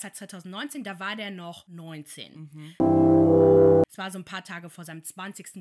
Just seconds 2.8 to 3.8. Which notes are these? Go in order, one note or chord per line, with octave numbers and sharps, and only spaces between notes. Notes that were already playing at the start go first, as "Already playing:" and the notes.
Already playing: G2 E3 C4 E4
G4 B4